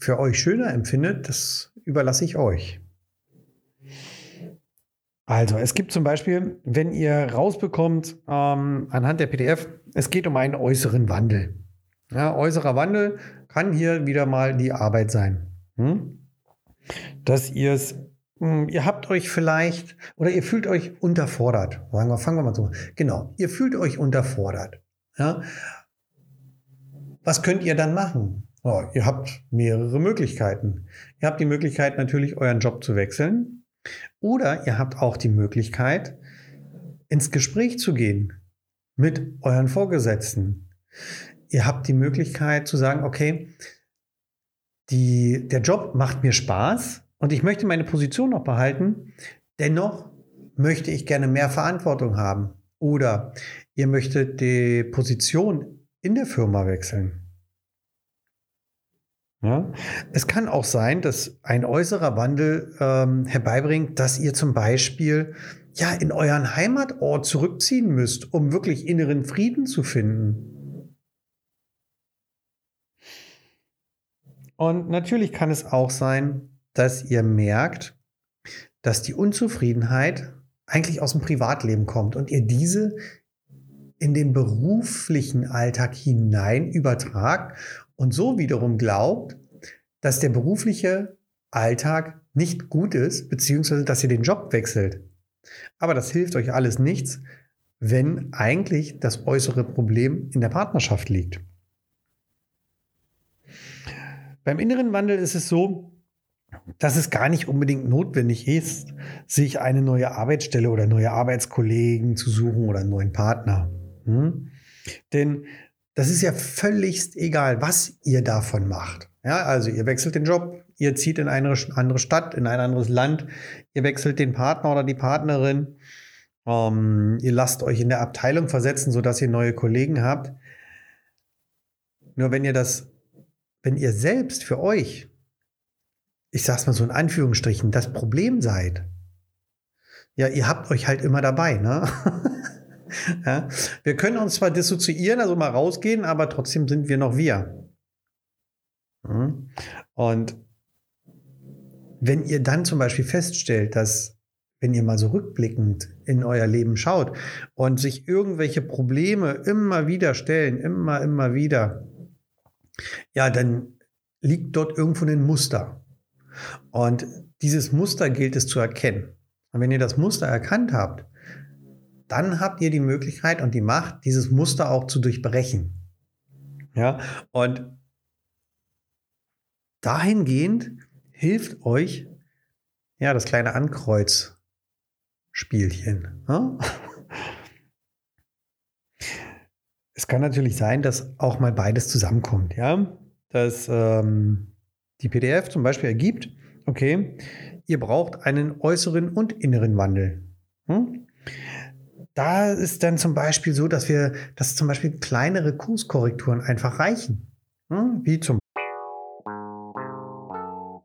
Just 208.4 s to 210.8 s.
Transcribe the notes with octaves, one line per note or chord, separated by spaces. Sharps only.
F#4 G#4 B4 D5
G#2
G#2 C3
F#2 A4